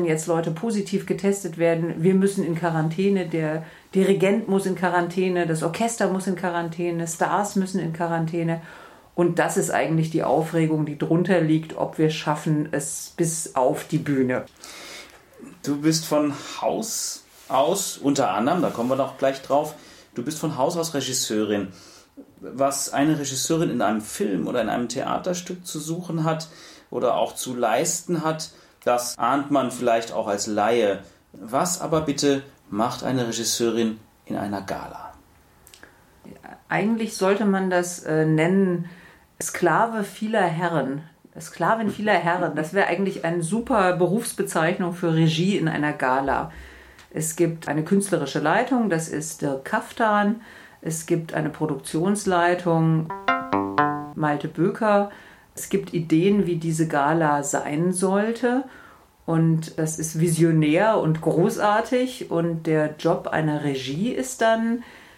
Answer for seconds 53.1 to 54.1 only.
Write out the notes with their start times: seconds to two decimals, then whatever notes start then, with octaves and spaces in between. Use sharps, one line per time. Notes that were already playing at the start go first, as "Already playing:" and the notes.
Already playing: G3
53.28 C4 F5
53.53 G2
53.78 D3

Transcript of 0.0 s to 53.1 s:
jetzt Leute positiv getestet werden? Wir müssen in Quarantäne, der Dirigent muss in Quarantäne, das Orchester muss in Quarantäne, Stars müssen in Quarantäne. Und das ist eigentlich die Aufregung, die drunter liegt, ob wir schaffen es bis auf die Bühne. Du bist von Haus aus, unter anderem, da kommen wir noch gleich drauf, du bist von Haus aus Regisseurin. Was eine Regisseurin in einem Film oder in einem Theaterstück zu suchen hat oder auch zu leisten hat, das ahnt man vielleicht auch als Laie. Was aber bitte macht eine Regisseurin in einer Gala? Eigentlich sollte man das äh, nennen Sklave vieler Herren. Sklavin vieler Herren. Das wäre eigentlich eine super Berufsbezeichnung für Regie in einer Gala. Es gibt eine künstlerische Leitung, das ist Dirk Kaftan. Es gibt eine Produktionsleitung,